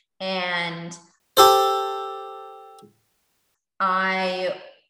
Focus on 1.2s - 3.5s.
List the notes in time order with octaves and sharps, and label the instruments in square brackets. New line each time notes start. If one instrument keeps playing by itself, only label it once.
[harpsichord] G4 A4 C5